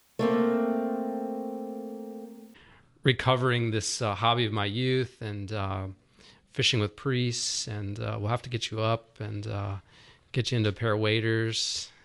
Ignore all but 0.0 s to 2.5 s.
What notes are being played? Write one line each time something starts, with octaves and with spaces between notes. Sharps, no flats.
A3 A#3 C4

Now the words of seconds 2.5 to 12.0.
recovering this uh, hobby of my youth and uh, fishing with priests, and uh, we'll have to get you up and uh, get you into a pair of waders